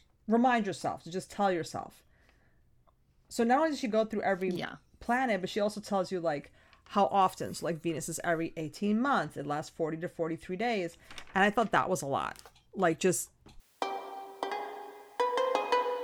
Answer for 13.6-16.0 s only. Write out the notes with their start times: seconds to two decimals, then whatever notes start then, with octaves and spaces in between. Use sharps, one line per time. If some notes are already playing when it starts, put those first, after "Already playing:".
13.82 G4
14.43 G4
14.51 G#4
15.20 B4
15.37 C5
15.55 G#4
15.72 B4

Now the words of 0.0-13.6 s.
remind yourself, to just tell yourself. So not only does she go through every Yeah. planet, but she also tells you like how often. So like Venus is every 18 months. It lasts 40 to 43 days. And I thought that was a lot. Like just